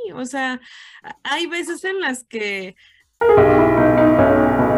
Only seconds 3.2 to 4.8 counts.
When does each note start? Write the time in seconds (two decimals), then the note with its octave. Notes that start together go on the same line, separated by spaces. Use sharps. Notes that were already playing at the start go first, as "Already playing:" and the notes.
3.21 A#4
3.29 G#4
3.37 B1 G4
3.58 E4
3.77 B2 D#4
3.97 D#4
4.18 B1 C#4
4.59 B2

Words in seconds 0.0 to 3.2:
O sea, hay veces en las que